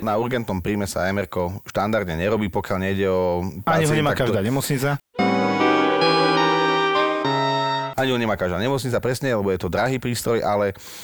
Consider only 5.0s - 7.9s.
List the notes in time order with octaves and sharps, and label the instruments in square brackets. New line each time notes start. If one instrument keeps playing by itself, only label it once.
[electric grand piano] A2 G3 C4 [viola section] D#3 C#4 B4 [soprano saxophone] F#5
[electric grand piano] D#4 F#4 [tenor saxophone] G4
[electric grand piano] E3 [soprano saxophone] G#5
[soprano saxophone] A#5
[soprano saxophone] D#4 [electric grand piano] C6
[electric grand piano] C#3 [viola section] E5 [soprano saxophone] A#5